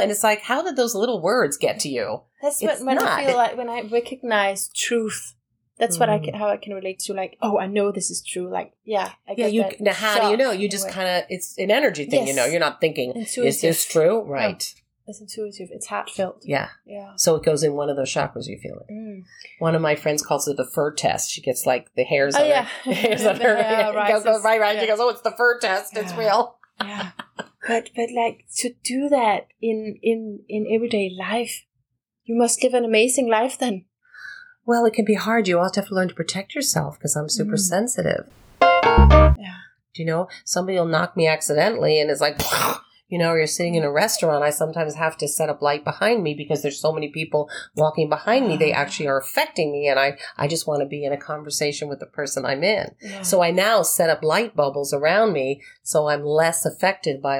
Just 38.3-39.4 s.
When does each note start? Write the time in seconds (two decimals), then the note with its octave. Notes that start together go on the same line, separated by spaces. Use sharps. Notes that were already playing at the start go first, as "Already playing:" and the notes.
38.61 C5 F5
38.83 A2 A#4
38.98 C#2
39.10 G3 A#3 D#4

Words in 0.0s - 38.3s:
And it's like, how did those little words get to you? That's It's when, when not. I feel like when I recognize truth. That's what I Mm. can, how I can relate to. Like, oh, I know this is true. Like, yeah, I Yeah, you. Now, how do you know? You just kind of. It's an energy thing. You know, you're not thinking, is this true? Right. It's intuitive. It's heartfelt. Yeah. Yeah. So it goes in one of those chakras. You feel it. Mm. One of my friends calls it the fur test. She gets like the hairs. Oh, on yeah. her, hairs on her. hair go, go, rises. right, right. She goes, oh, it's the fur test. It's real. yeah but but like to do that in in in everyday life you must live an amazing life then Well, it can be hard. You also have to learn to protect yourself because I'm super Mm. sensitive.